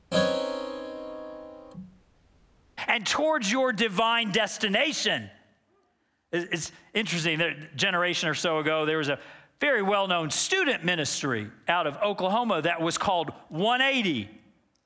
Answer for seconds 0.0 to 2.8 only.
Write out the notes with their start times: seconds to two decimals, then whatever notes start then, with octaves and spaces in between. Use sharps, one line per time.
0.12 C4 C#4 D#4 B4 C#5